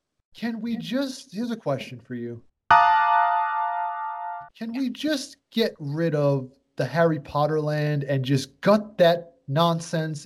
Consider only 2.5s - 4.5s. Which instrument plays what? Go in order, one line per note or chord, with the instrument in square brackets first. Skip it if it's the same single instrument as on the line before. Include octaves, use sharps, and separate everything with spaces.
[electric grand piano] F5 A5 A#5 D6 D#6 F#6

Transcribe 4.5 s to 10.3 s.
Can we just get rid of the Harry Potter land and just gut that nonsense?